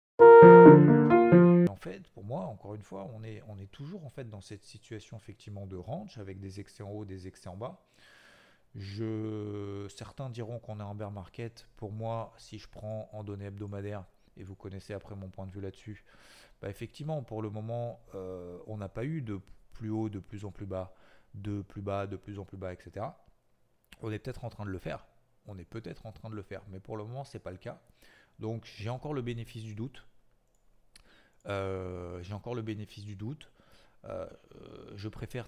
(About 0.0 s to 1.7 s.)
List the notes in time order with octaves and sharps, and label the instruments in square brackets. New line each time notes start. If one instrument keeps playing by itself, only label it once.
[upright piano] F4 [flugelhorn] A#4
[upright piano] F3
D3
A#3
F4
F3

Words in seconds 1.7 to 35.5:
en fait, pour moi, encore une fois, on est, on est toujours en fait dans cette situation effectivement de range avec des excès en haut, des excès en bas. Je, certains diront qu'on est en bear market. Pour moi, si je prends en données hebdomadaires, et vous connaissez après mon point de vue là-dessus, bah effectivement, pour le moment, euh, on n'a pas eu de plus haut, de plus en plus bas, de plus bas, de plus en plus bas, etc. On est peut-être en train de le faire. On est peut-être en train de le faire, mais pour le moment, c'est pas le cas. Donc, j'ai encore le bénéfice du doute. Euh, j'ai encore le bénéfice du doute. Euh, je préfère